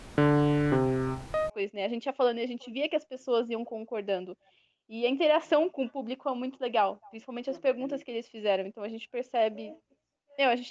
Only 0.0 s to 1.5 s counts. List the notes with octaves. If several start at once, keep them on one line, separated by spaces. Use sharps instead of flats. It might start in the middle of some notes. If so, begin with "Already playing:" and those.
D3
C3
D#5